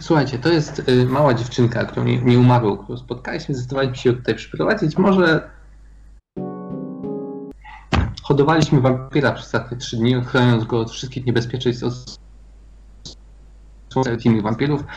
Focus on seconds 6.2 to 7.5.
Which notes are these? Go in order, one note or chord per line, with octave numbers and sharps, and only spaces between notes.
C#3 F#3 B3 D4 F#4
D#3 G3 C4
D#3 G#3 C#4 G#4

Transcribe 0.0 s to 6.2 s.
Słuchajcie, to jest y, mała dziewczynka, którą nie, nie umarł, którą spotkaliśmy, zdecydowaliśmy się tutaj przyprowadzić. Może